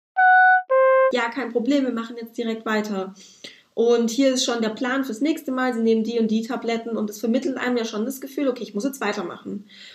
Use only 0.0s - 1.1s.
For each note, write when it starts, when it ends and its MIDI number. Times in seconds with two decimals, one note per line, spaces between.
0.18 0.56 78
0.71 1.08 72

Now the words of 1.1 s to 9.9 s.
ja, kein Problem, wir machen jetzt direkt weiter. Und hier ist schon der Plan fürs nächste Mal, sie nehmen die und die Tabletten und es vermittelt einem ja schon das Gefühl, okay, ich muss jetzt weitermachen.